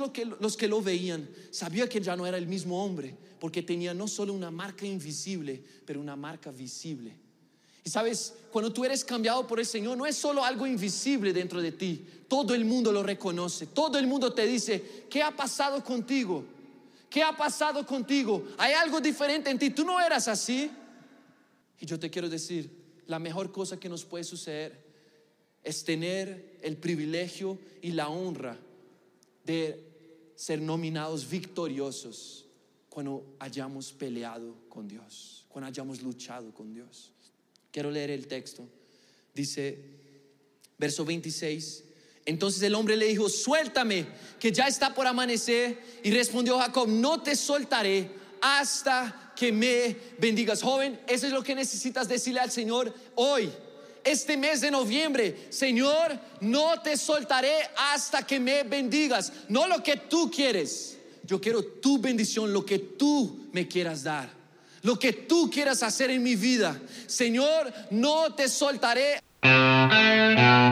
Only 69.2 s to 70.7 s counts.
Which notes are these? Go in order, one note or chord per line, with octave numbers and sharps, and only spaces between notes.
C3
A3
B2